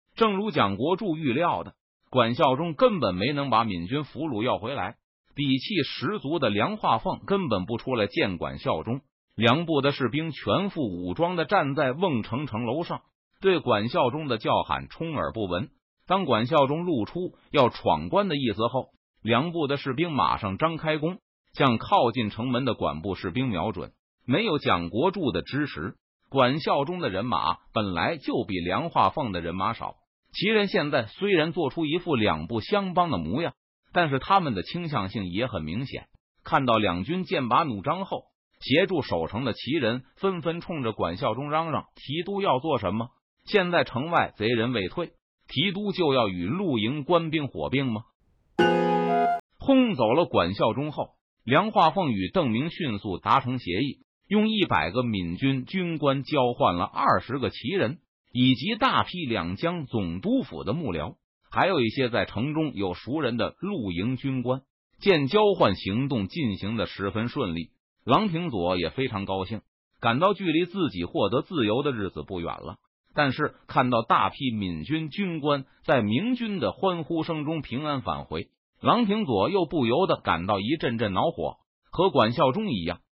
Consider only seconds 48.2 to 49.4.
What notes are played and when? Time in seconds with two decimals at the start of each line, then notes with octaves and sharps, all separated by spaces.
48.59 F3 B3 G#4 G#5 F#6 F7
49.07 F5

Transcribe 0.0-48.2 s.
正如蒋国柱预料的，管孝忠根本没能把闽军俘虏要回来。底气十足的梁化凤根本不出来见管孝忠，梁部的士兵全副武装的站在瓮城城楼上，对管孝忠的叫喊充耳不闻。当管孝忠露出要闯关的意思后，梁部的士兵马上张开弓。向靠近城门的管部士兵瞄准，没有蒋国柱的支持，管孝忠的人马本来就比梁化凤的人马少。齐人现在虽然做出一副两不相帮的模样，但是他们的倾向性也很明显。看到两军剑拔弩张后，协助守城的旗人纷纷冲着管孝忠嚷嚷：“提督要做什么？现在城外贼人未退，提督就要与露营官兵火并吗？”